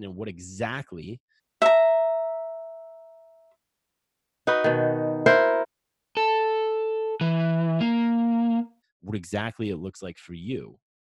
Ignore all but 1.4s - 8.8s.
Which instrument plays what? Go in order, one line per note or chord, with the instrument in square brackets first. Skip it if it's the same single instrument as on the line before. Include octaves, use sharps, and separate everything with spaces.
[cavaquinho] E5 A#5
[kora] D#4 F#4 B4
B2 D#3
E4 A#4 C5 F#5
[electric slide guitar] A4
E3
A#3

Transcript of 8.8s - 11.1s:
what exactly it looks like for you